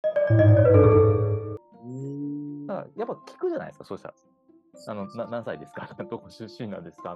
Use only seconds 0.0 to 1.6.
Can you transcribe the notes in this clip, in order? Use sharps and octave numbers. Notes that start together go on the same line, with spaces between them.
D#5
D5
A2 D5
G#2 D#5
D5
C#5
G#2 B4
G2 A4
G#2 G#4
A4